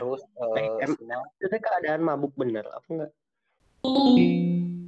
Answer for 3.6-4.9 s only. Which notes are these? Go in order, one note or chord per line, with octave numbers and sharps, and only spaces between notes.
C4
C#4
B3
F3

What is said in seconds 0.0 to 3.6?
Terus eh, uh, itu keadaan mabuk bener apa enggak?